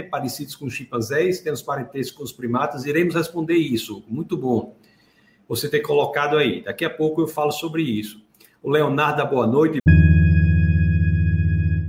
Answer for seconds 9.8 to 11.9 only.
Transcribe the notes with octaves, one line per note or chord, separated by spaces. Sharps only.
E2 G2 D#3 F3 G#6 D#7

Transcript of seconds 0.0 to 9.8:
Parecidos com os chimpanzés, temos parentesco com os primatas. Iremos responder isso. Muito bom. Você ter colocado aí. Daqui a pouco eu falo sobre isso. O Leonardo, boa noite.